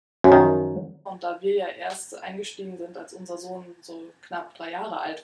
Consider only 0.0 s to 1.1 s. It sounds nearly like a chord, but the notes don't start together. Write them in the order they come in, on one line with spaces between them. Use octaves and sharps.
F#2 F3 D#3